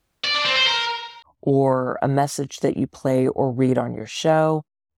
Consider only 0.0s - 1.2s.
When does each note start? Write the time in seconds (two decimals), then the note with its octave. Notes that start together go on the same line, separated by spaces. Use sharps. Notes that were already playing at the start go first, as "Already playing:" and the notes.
0.24 D5
0.35 D4
0.46 C4
0.56 C5
0.67 A#4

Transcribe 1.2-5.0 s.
or a message that you play or read on your show.